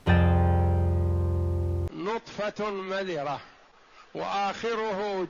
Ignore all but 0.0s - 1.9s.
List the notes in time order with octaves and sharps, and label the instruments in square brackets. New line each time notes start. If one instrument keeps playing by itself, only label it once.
[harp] C2 F2 G#4 G5 A6 E7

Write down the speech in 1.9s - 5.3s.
نطفة مذرة وآخره